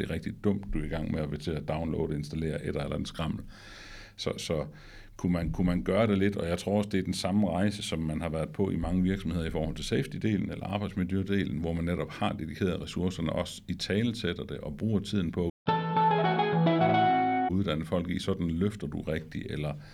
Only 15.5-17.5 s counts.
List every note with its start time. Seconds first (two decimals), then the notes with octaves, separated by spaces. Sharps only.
15.68 E3 A4 A5
15.96 E3 A4 A5
16.11 G#4 G#5
16.18 E5
16.24 A3 F#4 F#5
16.39 G#4 G#5
16.52 E3
16.66 E4 E5
16.80 A2 F#4 F#5
16.89 E5
16.94 F#4 F#5
17.09 C4